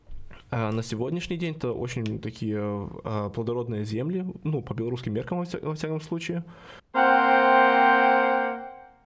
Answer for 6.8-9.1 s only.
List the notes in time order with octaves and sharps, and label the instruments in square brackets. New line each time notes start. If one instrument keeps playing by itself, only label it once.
[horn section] A#3 C4 C5 F#5 G5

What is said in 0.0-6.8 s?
а на сегодняшний день это очень такие плодородные земли, ну, по белорусским меркам, во всяком случае.